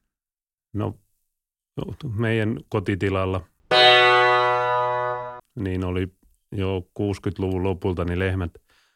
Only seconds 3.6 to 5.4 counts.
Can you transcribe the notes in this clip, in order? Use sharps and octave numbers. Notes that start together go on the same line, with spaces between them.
B2 B3